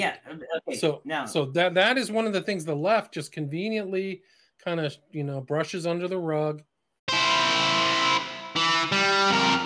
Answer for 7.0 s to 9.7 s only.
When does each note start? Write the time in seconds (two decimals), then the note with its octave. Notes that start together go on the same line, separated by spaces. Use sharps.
7.09 E4 C5
8.56 E3
8.92 G3
9.30 F2 A#4